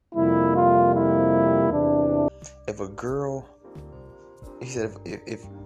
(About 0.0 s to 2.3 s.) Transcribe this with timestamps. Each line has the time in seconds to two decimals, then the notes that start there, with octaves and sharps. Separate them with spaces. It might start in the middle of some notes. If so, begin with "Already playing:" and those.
0.15 F2 C3 G3 A#3 E4
0.54 F4
0.92 E4
1.70 E2 C3 E3 D4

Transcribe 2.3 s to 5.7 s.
if a girl he said if if